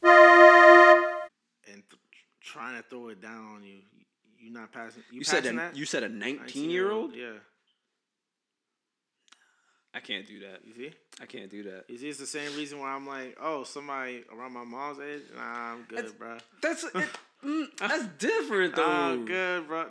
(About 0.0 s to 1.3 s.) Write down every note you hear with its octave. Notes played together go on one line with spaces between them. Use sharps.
F4 D#5